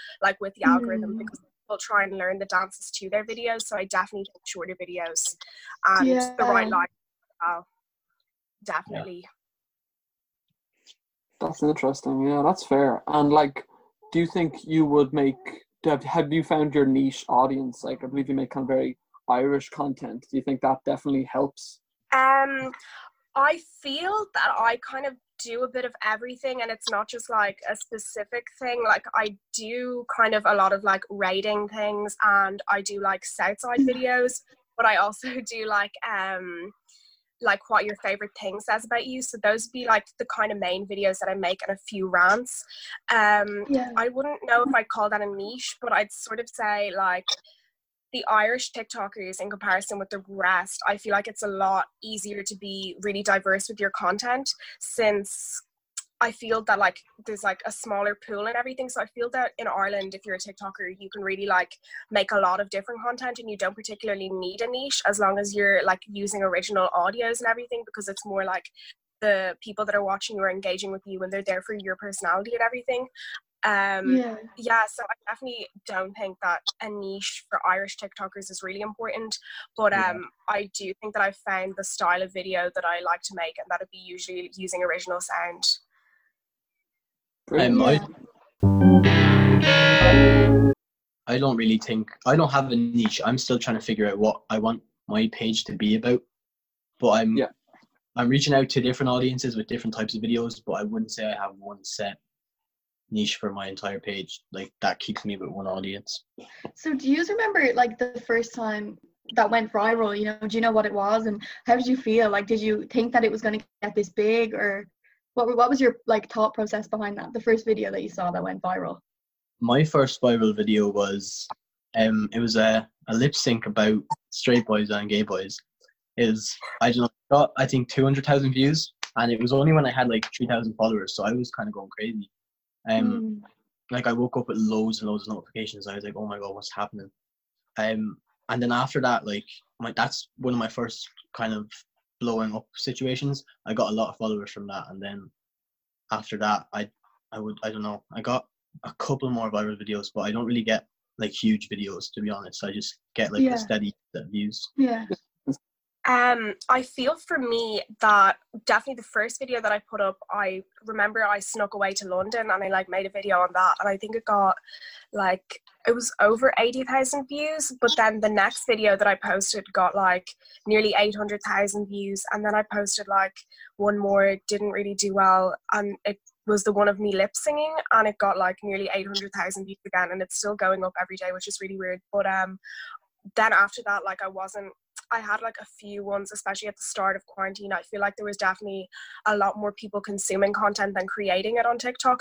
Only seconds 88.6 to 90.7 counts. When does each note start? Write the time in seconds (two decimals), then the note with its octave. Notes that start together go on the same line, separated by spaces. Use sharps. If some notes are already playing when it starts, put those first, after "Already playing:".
88.63 G2
88.81 F#3 C#4 G5
89.05 C2 E3 G4
89.62 D#3 D#4 C#5
90.01 A1 C5 D#5 F#5
90.13 A1 C#4 G#4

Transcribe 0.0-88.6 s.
like with the algorithm Mm. because people try and learn the dances to their videos. So I definitely think shorter videos and the right Yeah. line. Wow. Definitely. That's interesting. Yeah, that's fair. And like, do you think you would make? Have, have you found your niche audience? Like, I believe you make kind of very Irish content. Do you think that definitely helps? Um, I feel that I kind of do a bit of everything, and it's not just like a specific thing. Like I do kind of a lot of like rating things, and I do like Southside videos, but I also do like um like what your favorite thing says about you. So those would be like the kind of main videos that I make and a few rants. Um, Yeah. I wouldn't know if I'd call that a niche, but I'd sort of say like the Irish TikTokers in comparison with the rest, I feel like it's a lot easier to be really diverse with your content since I feel that like there's like a smaller pool and everything. So I feel that in Ireland, if you're a TikToker, you can really like make a lot of different content and you don't particularly need a niche as long as you're like using original audios and everything because it's more like the people that are watching you are engaging with you and they're there for your personality and everything. Um, Yeah. yeah, so I definitely don't think that a niche for Irish TikTokers is really important. But Yeah. um, I do think that I've found the style of video that I like to make, and that'd be usually using original sound. Brilliant. Um, Yeah.